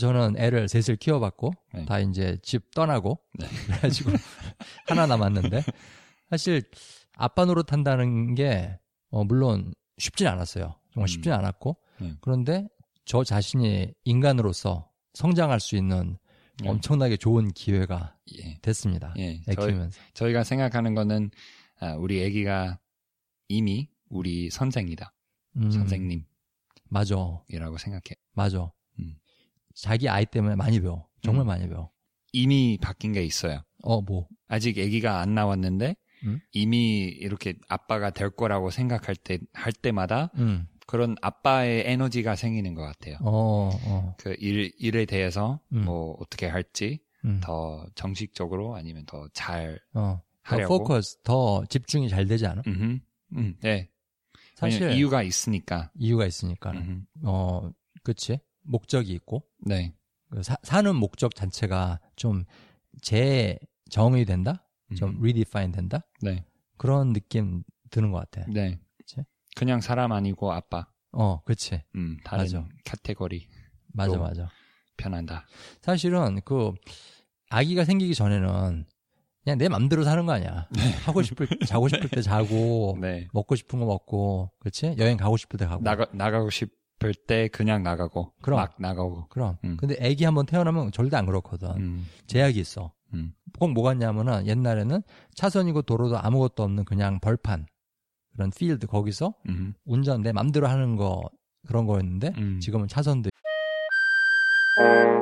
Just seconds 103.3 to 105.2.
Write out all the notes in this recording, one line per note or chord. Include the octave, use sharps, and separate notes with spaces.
D#5
G6
A#2 G#3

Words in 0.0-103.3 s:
저는 애를 셋을 키워봤고, 네. 다 이제 집 떠나고, 네. 그래가지고, 하나 남았는데, 사실, 아빠 노릇 한다는 게, 어, 물론 쉽진 않았어요. 정말 쉽진 음. 않았고, 네. 그런데 저 자신이 인간으로서 성장할 수 있는 네. 엄청나게 좋은 기회가 예. 됐습니다. 예. 애 저희, 키우면서. 저희가 생각하는 거는, 아, 우리 아기가 이미 우리 선생이다. 음, 선생님이라고 맞아. 생각해. 맞아. 음. 자기 아이 때문에 많이 배워. 정말 음. 많이 배워. 이미 바뀐 게 있어요. 어, 뭐. 아직 아기가 안 나왔는데 음? 이미 이렇게 아빠가 될 거라고 생각할 때할 때마다 음. 그런 아빠의 에너지가 생기는 것 같아요. 어, 어. 그 일, 일에 대해서 음. 뭐 어떻게 할지 음. 더 정식적으로 아니면 더잘 어. 더 하려고. 포커스, 더 집중이 잘 되지 않아? 음, 음, 네. 사실 이유가 있으니까. 이유가 있으니까. 음, 어, 그치? 목적이 있고, 네. 그 사, 사는 목적 자체가 좀 재정의 된다? 좀 음. redefine 된다? 네. 그런 느낌 드는 것 같아. 네. 그치? 그냥 사람 아니고 아빠. 어, 그치. 음, 다른 맞아. 카테고리 맞아, 또. 맞아. 편한다. 사실은 그 아기가 생기기 전에는 그냥 내 맘대로 사는 거 아니야. 하고 싶을 자고 싶을 때 자고 네. 먹고 싶은 거 먹고 그렇지? 여행 가고 싶을 때 가고. 나가 나가고 싶을 때 그냥 나가고 그럼. 막 나가고. 그럼. 음. 근데 아기 한번 태어나면 절대 안 그렇거든. 음. 제약이 있어. 음. 꼭 뭐가 있냐면은 옛날에는 차선이고 도로도 아무것도 없는 그냥 벌판 그런 필드 거기서 음. 운전 내 맘대로 하는 거 그런 거였는데 음. 지금은 차선도